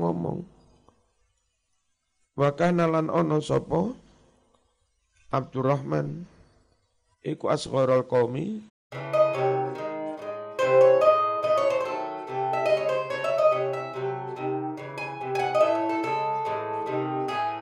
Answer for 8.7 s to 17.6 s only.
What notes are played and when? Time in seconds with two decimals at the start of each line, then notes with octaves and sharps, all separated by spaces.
8.92 C#3 E3 A3
9.13 D#5
9.33 C3 D#3 F#3 C#5
9.75 D#3 G#3
10.17 A2 E3
10.22 G#3
10.59 C3 E3 A3 C5
10.81 C#5
11.01 A2 G#3 D#5
11.43 A2 E3 A3 D#5
11.57 C#5
11.70 C5
11.81 C5
11.85 D#3 F#3 A3 A4
12.27 C3 E3 A3
12.53 E5
12.66 C#3 G#3 D#5
12.77 C#5
12.89 C5
13.10 C#3 F#3 A3 C#5
13.24 E5
13.38 D#5
13.51 C3 E3 C#5
13.73 E5
13.93 C3 F#3 A3
14.36 C3 D#3
14.77 C#3 E3
14.98 G#5
15.21 C3 E3
15.35 G#5
15.39 F#5
15.55 D#5
15.61 A2 E3 A3 E5
15.75 C#5
15.89 A4
16.03 C#3 G#3 A4
16.45 A2 E3 G#3
16.86 C3 D#3 A3
17.28 A2 E3 A3 G#4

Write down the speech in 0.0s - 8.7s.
ngomong. Wakana lan ono sopo Abdurrahman iku asgharul qaumi